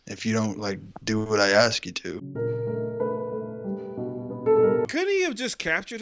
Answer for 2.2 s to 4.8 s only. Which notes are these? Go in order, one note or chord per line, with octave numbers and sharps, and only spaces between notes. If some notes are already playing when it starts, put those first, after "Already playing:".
Already playing: C#3 F#3
A#2 A#4
A3 A#4
A3 B4
A3
G3
B2
B3
A4
A4
G3 A#4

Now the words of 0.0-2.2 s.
if you don't like do what I ask you to.